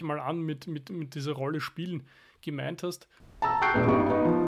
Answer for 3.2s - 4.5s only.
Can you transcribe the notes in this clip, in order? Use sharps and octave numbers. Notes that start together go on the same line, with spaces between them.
A5 A#5 E6
C#6 F#6 G6 C7 D7
E1 A#1 B3
A1 G2 D#4 C#6
B3 D#4
F3